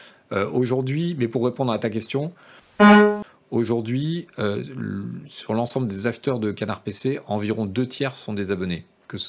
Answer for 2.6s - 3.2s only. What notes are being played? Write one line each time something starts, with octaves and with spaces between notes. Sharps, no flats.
G#3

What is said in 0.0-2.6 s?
Euh, aujourd'hui, mais pour répondre à ta question,